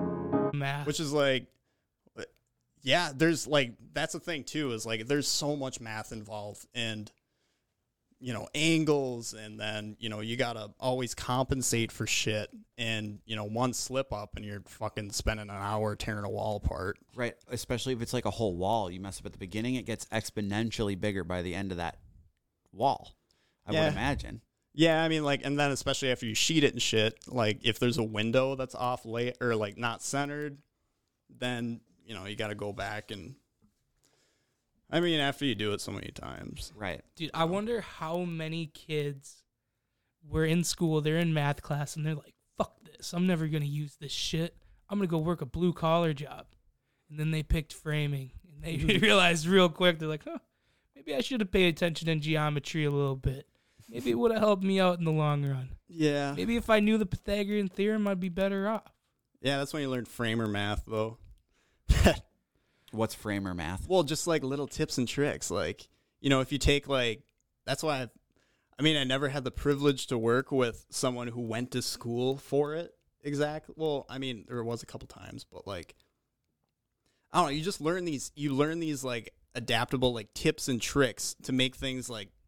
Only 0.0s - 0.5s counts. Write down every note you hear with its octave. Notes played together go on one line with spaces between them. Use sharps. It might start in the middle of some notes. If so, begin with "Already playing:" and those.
Already playing: F2 C#3 G#3 D#4
C#3 G#3 D#4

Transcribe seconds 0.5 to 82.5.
math. which is like yeah there's like that's the thing too is like there's so much math involved and you know angles and then you know you gotta always compensate for shit and you know one slip up and you're fucking spending an hour tearing a wall apart Right. Especially if it's like a whole wall. You mess up at the beginning, it gets exponentially bigger by the end of that wall. I Yeah. would imagine. yeah i mean like and then especially after you sheet it and shit like if there's a window that's off late or like not centered then you know you gotta go back and I mean, after you do it so many times. Right. Dude, I wonder how many kids were in school, they're in math class, and they're like, fuck this. I'm never going to use this shit. I'm going to go work a blue collar job. And then they picked framing, and they realized real quick, they're like, huh, maybe I should have paid attention in geometry a little bit. Maybe it would have helped me out in the long run. Yeah. Maybe if I knew the Pythagorean theorem, I'd be better off. Yeah, that's when you learn framer math, though. What's framer math? well, just like little tips and tricks. Like, you know, if you take like, that's why I've, I mean, I never had the privilege to work with someone who went to school for it. Exactly. Well, I mean, there was a couple times, but like, I don't know. You just learn these. You learn these like adaptable like tips and tricks to make things like